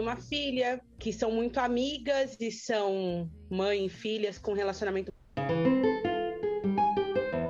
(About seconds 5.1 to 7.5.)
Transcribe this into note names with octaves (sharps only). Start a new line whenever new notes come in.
C#3
E3
C4
A4
F4
G#4
G3
G#5
G4
C5
E2